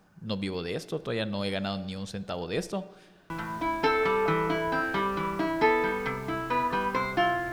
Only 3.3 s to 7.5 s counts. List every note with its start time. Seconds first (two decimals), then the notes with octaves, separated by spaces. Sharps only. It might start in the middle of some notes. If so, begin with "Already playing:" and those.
Already playing: E3
3.38 A2
3.61 E4
3.83 C4 A4
4.05 G3
4.28 E3
4.50 E4
4.72 C4
4.94 G3
5.17 E3
5.39 E4
5.61 B3 A4
5.83 G3
6.06 C3
6.28 E4
6.50 B3 B4
6.72 G3 B4
6.95 C3 C5
7.17 E4 F4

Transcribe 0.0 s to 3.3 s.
no vivo de esto, todavía no he ganado ni un centavo de esto.